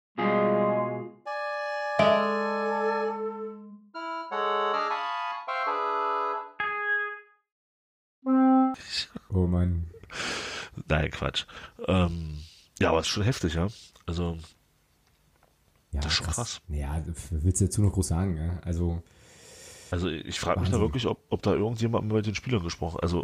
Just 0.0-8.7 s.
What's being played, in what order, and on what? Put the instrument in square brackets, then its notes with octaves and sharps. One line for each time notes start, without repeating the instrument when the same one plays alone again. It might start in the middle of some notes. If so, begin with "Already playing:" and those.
[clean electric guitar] B2 F4 G#4 [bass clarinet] G3 [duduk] G#3
[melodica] D5 G#5
[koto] G#3 [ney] A4 [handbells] D#5 E5 D7
[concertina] E4 F6
G#3 A4 C#5 F#5
D4 G#4 D#5 D6 E6 F6
F5 G#5 A5 B5 C#6 D#6
C5 E5 F5 G5 C6 C#6
D4 G#4 B4 E5
[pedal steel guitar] G#4
[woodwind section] C4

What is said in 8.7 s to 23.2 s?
Oh Mann. Nein, Quatsch. Ähm, ja, aber es ist schon heftig, ja. Also ja, das ist schon krass. krass. Ja, willst du dazu noch groß sagen, ja? Also also ich frage mich da wirklich, ob, ob da irgendjemand mit den Spielern gesprochen, also